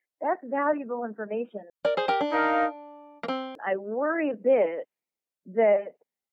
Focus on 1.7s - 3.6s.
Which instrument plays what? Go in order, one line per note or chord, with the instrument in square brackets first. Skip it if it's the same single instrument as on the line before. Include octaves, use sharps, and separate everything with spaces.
[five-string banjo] A#4 D5
G#4 C5
G4 A#4
D4
[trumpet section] D#4 A#4 F5
[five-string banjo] A#3
C4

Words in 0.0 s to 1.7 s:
that's valuable information.